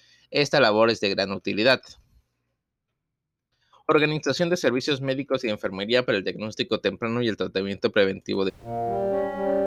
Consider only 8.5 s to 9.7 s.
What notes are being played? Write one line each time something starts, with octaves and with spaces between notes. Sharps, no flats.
A#2
G3
C#4
G3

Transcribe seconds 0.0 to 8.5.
Esta labor es de gran utilidad. Organización de servicios médicos y enfermería para el diagnóstico temprano y el tratamiento preventivo de